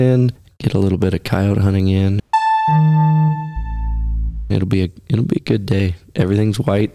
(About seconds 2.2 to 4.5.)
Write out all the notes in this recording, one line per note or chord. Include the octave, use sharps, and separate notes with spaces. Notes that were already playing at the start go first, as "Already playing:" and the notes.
A5
D#3
A1